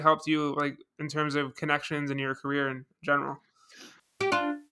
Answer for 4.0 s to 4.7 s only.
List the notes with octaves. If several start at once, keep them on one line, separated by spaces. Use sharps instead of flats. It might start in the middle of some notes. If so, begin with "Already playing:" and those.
G4
D4 F4